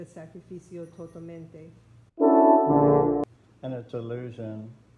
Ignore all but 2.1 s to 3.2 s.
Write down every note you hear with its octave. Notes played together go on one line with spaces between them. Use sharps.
C#4 D4 E4 F#4 A4
A#1 D3